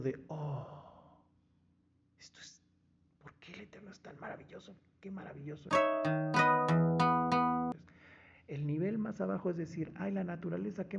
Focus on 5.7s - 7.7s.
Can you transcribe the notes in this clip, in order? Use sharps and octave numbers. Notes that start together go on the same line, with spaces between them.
D#4 C#5 E5
D#3
B3 B4 D#5
E2
B3
B3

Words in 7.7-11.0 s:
es. El nivel más abajo es decir, ay, la naturaleza, qué